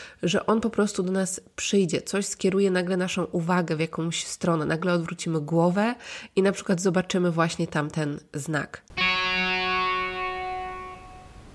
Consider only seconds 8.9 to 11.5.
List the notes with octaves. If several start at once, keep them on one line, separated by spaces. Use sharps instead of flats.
F#4 C#5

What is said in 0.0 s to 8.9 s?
że on po prostu do nas przyjdzie, coś skieruje nagle naszą uwagę w jakąś stronę, nagle odwrócimy głowę i na przykład zobaczymy właśnie tamten znak.